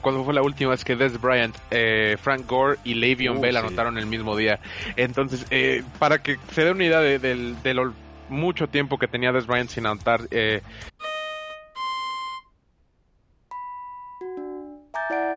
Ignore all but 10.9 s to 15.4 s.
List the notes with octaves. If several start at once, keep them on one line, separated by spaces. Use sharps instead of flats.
D#5
C6
B5
F#4
D4
E5 G#5 A#5 D6 G6 A6
E4 D5 F#5 D7